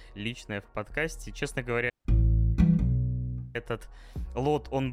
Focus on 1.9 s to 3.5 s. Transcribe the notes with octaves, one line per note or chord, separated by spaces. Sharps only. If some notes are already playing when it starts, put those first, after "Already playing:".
A1
E3 G3
B1